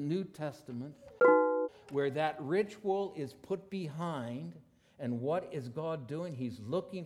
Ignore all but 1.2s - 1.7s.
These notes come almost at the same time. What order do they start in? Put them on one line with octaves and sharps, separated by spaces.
B4 F#4 D#4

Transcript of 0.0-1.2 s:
New Testament